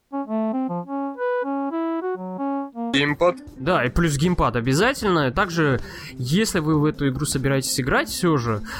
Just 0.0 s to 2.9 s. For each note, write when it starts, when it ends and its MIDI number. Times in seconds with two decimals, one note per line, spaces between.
0.13 0.22 61
0.27 0.51 57
0.53 0.66 60
0.69 0.80 53
0.86 1.11 61
1.17 1.41 71
1.44 1.71 61
1.71 2.01 64
2.02 2.17 66
2.17 2.37 54
2.38 2.64 61
2.75 2.91 58